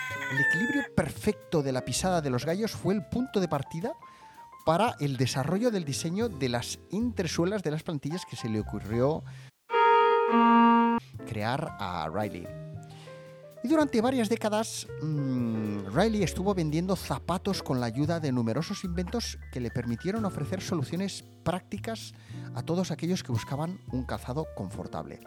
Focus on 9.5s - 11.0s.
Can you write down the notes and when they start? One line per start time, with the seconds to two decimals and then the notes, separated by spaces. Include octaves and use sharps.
9.70 G#4 A#4
10.28 A#3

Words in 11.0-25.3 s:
crear a Riley. Y durante varias décadas, mmm, Riley estuvo vendiendo zapatos con la ayuda de numerosos inventos que le permitieron ofrecer soluciones prácticas a todos aquellos que buscaban un calzado confortable.